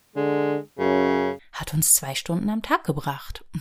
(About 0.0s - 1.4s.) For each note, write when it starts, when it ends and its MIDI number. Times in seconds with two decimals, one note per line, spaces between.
0.16 0.57 50
0.16 0.60 56
0.79 1.29 42
0.79 1.31 49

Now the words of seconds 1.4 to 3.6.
Hat uns zwei Stunden am Tag gebracht.